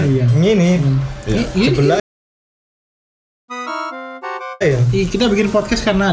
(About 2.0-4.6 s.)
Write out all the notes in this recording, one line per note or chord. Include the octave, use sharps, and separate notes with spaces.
B3 B5 D#6
D#4 E4 C#6 E6 F6
C4 F5
F#4 G4 C5 F#5 A5 A#5
C5 F#5 D6